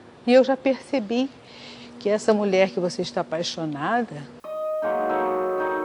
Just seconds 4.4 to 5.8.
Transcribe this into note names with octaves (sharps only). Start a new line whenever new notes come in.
D#5
F#3 G#3 A#3 D#4
D#4 A4 B4 C#5
D#3 D#4